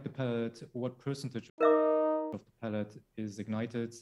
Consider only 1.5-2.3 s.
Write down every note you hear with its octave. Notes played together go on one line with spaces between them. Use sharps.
D#4 A#4 E5 D6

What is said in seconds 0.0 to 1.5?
the pellet, what percentage